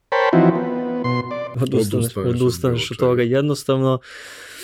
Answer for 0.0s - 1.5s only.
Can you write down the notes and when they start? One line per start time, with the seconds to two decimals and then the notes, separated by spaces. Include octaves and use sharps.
0.12 A#4 C5 C#5 G5 A5 B5
0.33 E3 F3 C4 D#4 E4 F#4
0.55 B3
1.04 B2 C6
1.31 D5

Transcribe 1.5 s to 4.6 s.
odustaneš, odustaneš, odustaneš od toga jednostavno.